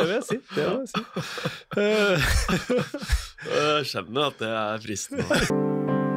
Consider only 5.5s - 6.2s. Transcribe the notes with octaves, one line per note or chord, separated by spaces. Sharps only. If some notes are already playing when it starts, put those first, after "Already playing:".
Already playing: D3 G3 C4 A4
D3 G3 C4